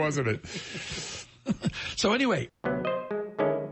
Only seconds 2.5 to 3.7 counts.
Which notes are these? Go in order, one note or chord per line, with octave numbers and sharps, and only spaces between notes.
D2 C3 F#3 B3
C5 D#5
G#3
D3 D#3 G#3 C#4 E4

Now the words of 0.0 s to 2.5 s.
wasn't it? So anyway,